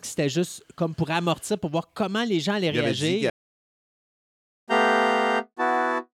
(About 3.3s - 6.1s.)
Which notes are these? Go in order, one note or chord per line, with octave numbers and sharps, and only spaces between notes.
A3 B3 G4 F5 A#5 G6
B3 E4 F#4 A5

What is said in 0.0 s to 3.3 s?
que c'était juste comme pour amortir, pour voir comment les gens allaient Il avait dit réagir.